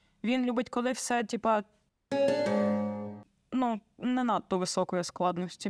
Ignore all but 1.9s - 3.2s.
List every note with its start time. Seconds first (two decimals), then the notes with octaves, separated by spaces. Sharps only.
2.11 C#4
2.28 D4
2.46 G#2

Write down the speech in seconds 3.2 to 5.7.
ну, не надто високої складності.